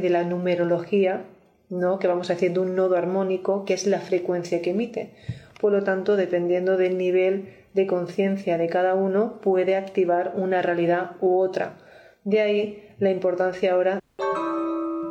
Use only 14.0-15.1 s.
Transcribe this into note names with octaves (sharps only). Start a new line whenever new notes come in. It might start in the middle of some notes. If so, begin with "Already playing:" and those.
G4 C#5 D#5 A5 C#6 G6
E4 D5 B5 C#6 D#6 E6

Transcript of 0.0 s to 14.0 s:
de la numerología, ¿no? que vamos a un nodo armónico, que es la frecuencia que emite. Por lo tanto, dependiendo del nivel de conciencia de cada uno, puede activar una realidad u otra. De ahí la importancia ahora